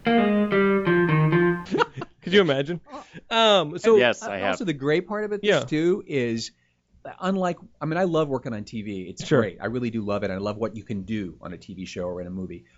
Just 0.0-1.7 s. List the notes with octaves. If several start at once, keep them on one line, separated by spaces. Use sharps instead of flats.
A#3
G#3
G3
F3
D#3
F3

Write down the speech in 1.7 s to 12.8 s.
Could you imagine? Um, so yes, I Uh, have. Also, the great part of it Yeah. too is, unlike, I mean, I love working on TV. It's Sure. great. I really do love it. I love what you can do on a TV show or in a movie.